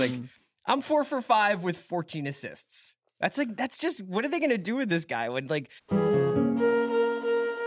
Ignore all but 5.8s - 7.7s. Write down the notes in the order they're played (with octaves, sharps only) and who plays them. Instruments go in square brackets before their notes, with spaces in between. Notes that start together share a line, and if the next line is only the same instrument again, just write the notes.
[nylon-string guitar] E3 G3 [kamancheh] G#4
[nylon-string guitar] C#3 F3
A#3 C#4
[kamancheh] A#4
A#4
A#4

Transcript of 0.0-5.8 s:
like, I'm four for five with 14 assists. That's like that's just what are they going to do with this guy when like